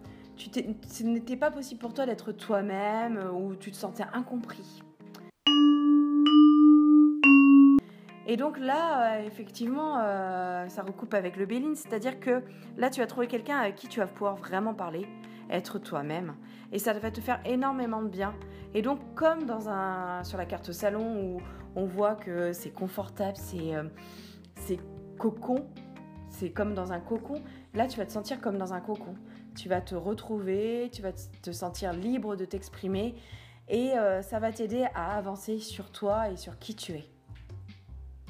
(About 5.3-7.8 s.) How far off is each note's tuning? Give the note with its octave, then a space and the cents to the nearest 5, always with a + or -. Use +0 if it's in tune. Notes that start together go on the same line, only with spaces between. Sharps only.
D4 -10
D4 +35
C#4 +0